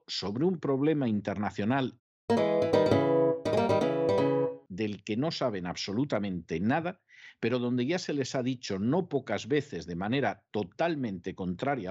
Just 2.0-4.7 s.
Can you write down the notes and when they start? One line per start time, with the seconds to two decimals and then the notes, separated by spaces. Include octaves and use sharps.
2.30 A#3
2.37 E3 G#3
2.62 E3
2.73 D#3 G3
2.86 G3
2.91 C#3 E3
3.45 D#3 G3
3.53 G#3
3.57 G3 A#3
3.69 D#3 G3
3.81 C#3 E3
4.09 G3
4.18 C#3 E3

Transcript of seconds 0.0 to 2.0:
sobre un problema internacional